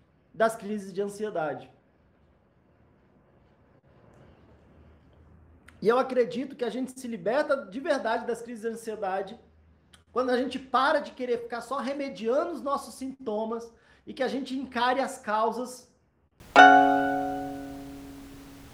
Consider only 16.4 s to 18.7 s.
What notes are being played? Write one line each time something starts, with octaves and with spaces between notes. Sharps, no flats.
C#3 F#5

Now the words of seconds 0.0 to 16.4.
das crises de ansiedade. E eu acredito que a gente se liberta de verdade das crises de ansiedade quando a gente para de querer ficar só remediando os nossos sintomas e que a gente encare as causas.